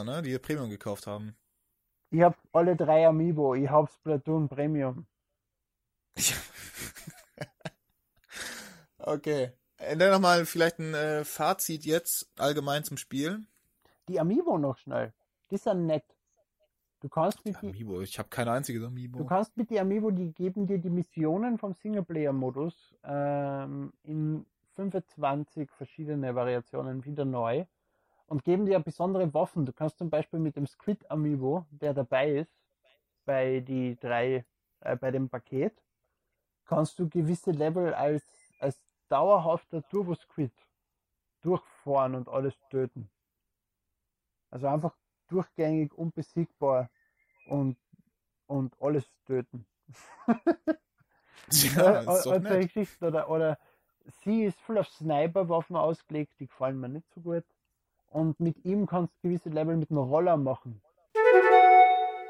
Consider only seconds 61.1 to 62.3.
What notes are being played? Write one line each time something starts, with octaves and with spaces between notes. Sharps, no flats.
A4
B4
F#4
A4
F#5